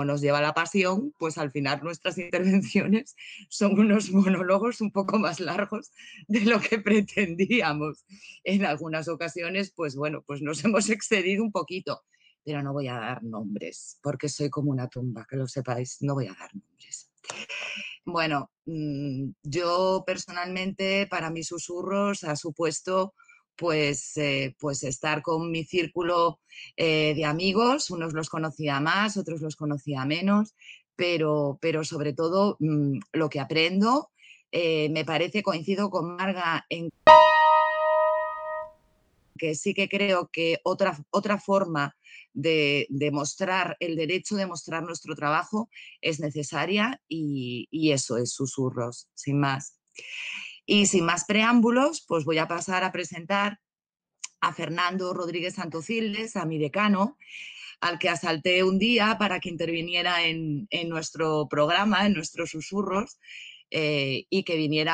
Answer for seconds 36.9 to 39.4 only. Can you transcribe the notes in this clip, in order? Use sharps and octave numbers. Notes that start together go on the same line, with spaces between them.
D#5 A#5 B5